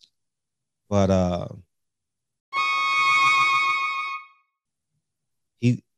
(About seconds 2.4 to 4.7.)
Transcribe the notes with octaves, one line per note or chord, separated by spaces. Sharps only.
C#6 D#6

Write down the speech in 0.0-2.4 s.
but uh,